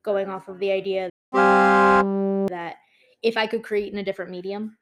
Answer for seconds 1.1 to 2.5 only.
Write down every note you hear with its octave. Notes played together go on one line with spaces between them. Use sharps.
G3 C4 G4 C5 F5 G#5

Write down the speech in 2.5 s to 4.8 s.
that if I could create in a different medium,